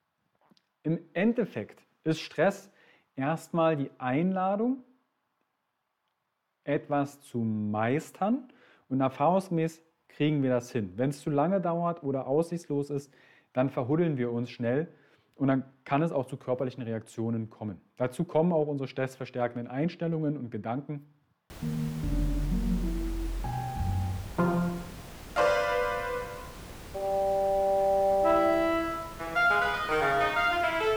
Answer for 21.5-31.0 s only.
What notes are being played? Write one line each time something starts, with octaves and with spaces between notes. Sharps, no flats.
D#3 A#3
F1 D3 C#4 D4
F3 F#3 A#3
E4
B2 G5 G#5
D1 F#2
C3 F3 F4
B4 C5 D5 F5
G3
E4
E3
F5
G#3
B4
D#5
D#3
C#3
D#4
F5
F4
E4
A4